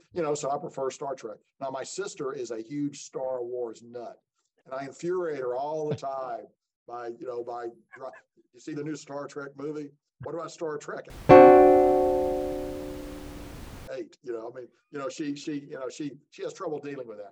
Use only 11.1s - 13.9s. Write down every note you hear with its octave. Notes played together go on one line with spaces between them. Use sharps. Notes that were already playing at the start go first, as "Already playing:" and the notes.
C4 D4 F#4